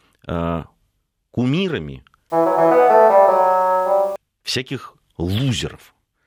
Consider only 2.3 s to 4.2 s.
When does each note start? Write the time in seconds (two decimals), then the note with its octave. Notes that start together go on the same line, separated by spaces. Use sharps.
2.32 E3
2.46 F#3
2.58 E3
2.71 B3
2.89 A3
3.09 G3
3.28 F#3
3.86 G3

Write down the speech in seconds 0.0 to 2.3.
э, кумирами